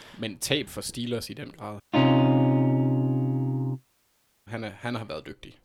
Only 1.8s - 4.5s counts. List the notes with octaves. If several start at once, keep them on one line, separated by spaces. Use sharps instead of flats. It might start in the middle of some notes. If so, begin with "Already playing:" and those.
C3 C#4 D#4 F4